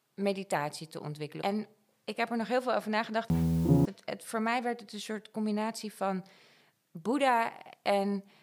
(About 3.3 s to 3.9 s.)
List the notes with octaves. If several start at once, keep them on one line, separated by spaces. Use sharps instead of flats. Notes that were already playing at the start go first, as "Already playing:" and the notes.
Already playing: E2
C#3 F3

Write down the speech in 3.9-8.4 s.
Het, het, voor mij werd het een soort combinatie van Boeddha en.